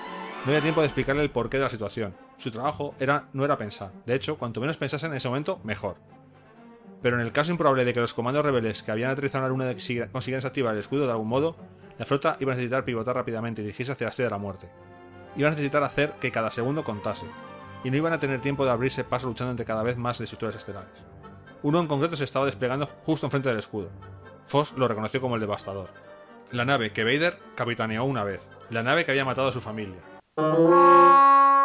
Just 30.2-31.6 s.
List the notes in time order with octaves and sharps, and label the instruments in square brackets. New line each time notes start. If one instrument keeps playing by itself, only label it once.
[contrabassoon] D#3
E3
[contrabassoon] F3 [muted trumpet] C#4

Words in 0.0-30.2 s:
No había tiempo de explicarle el porqué de la situación. Su trabajo era, no era pensar. De hecho, cuanto menos pensasen en ese momento, mejor. Pero en el caso improbable de que los comandos rebeldes que habían aterrizado en la luna consiguieran desactivar el escudo de algún modo, la flota iba a necesitar pivotar rápidamente y dirigirse hacia la estrella de la muerte. Iba a necesitar hacer que cada segundo contase, y no iban a tener tiempo de abrirse paso luchando entre cada vez más destructores estelares. Uno en concreto se estaba desplegando justo enfrente del escudo. Foss lo reconoció como el devastador. La nave que Vader capitaneó una vez, la nave que había matado a su familia.